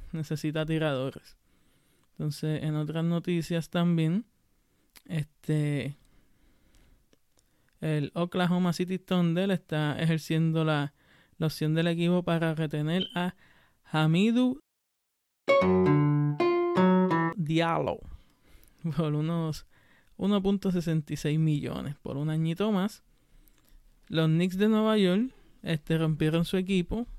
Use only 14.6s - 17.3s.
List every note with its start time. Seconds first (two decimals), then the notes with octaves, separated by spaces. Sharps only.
15.49 C#5
15.61 F#2
15.86 D3
16.40 F4
16.77 F#3
17.11 E3